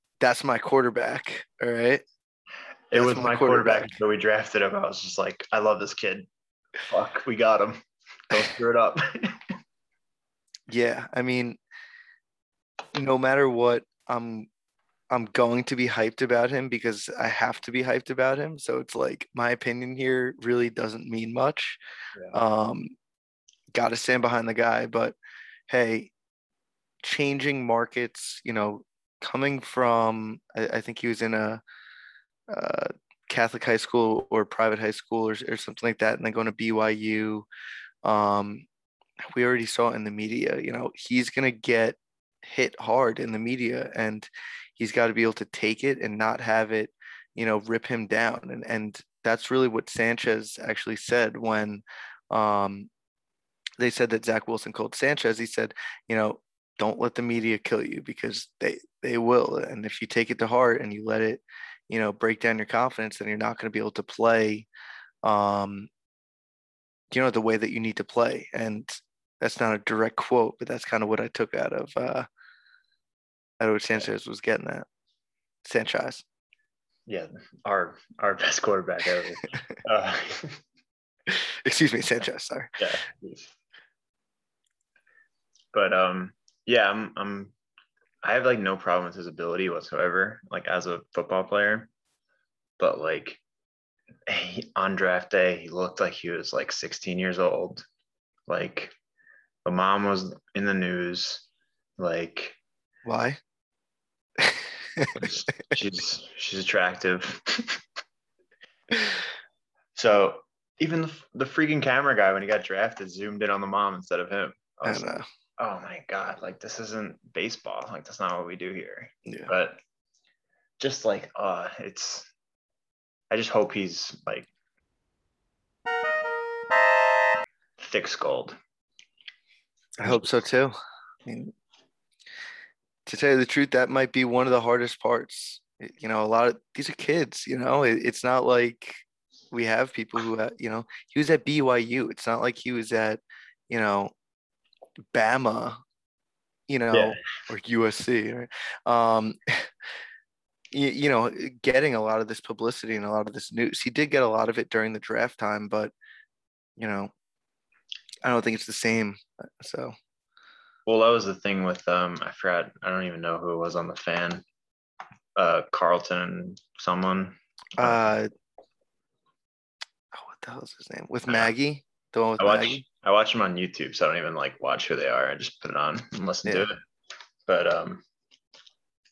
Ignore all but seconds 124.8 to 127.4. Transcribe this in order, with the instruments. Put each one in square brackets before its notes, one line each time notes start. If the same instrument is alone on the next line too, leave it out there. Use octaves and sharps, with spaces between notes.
[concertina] A#4 F#5 A#5
D#5
A#4
C5 D#5 E5 A5 A#5